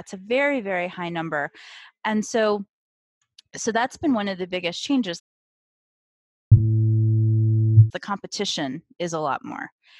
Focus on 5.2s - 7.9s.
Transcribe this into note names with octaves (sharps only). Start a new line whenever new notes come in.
A2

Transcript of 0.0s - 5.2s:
it's a very very high number, and so so that's been one of the biggest changes.